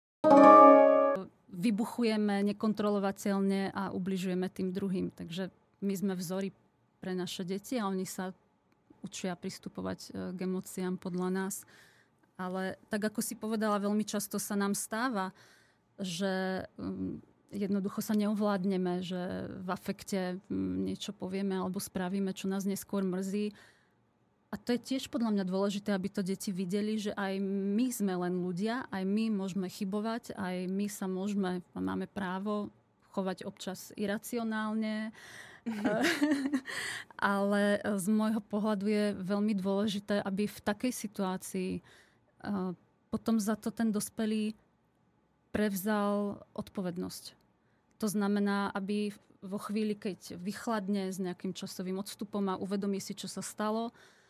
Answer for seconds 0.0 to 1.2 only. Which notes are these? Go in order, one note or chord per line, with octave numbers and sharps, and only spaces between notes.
D#4
C#4
D5
C#5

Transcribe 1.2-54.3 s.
vybuchujeme nekontrolovateľne a ubližujeme tým druhým. Takže my sme vzory pre naše deti a oni sa učia pristupovať e, k emóciám podľa nás. Ale tak ako si povedala, veľmi často sa nám stáva, že jednoducho sa neovládneme, že v afekte mm, niečo povieme alebo spravíme, čo nás neskôr mrzí. A to je tiež podľa mňa dôležité, aby to deti videli, že aj my sme len ľudia, aj my môžeme chybovať, aj my sa môžeme, máme právo chovať občas iracionálne. Ale z môjho pohľadu je veľmi dôležité, aby v takej situácii potom za to ten dospelý prevzal odpovednosť. To znamená, aby vo chvíli, keď vychladne s nejakým časovým odstupom a uvedomí si, čo sa stalo,